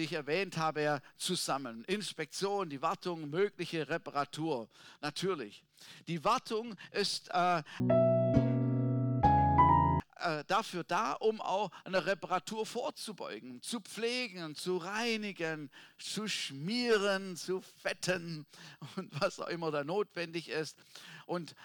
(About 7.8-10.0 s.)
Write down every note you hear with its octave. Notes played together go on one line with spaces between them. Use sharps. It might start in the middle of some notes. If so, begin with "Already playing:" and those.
Already playing: B2 F#3 B3
E5
B2 A#3 C#4
E2 C#3 E3 G#3 G#5
B5
A#5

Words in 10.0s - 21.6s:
äh, dafür da, um auch eine Reparatur vorzubeugen, zu pflegen, zu reinigen, zu schmieren, zu fetten und was auch immer da notwendig ist. Und